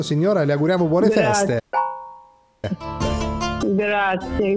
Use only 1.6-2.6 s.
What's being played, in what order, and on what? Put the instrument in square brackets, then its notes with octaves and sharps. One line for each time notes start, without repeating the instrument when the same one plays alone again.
[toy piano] C5 G#5 A#5 B5 C#6